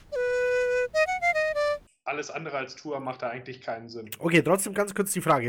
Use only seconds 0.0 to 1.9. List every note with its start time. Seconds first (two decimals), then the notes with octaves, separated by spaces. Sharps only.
0.12 D5
0.16 B4
0.94 D#5
1.07 F#5
1.21 F5
1.34 D#5
1.54 D5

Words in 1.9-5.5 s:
alles andere als Tour macht da eigentlich keinen Sinn. Okay, trotzdem ganz kurz die Frage.